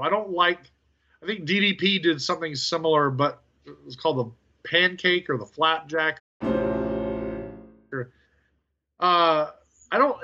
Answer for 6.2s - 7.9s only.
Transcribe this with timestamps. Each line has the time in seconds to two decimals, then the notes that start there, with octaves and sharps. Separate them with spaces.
6.40 D1 A1 C3 F3 C#4 C5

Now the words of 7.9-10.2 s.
or. Uh, I don't.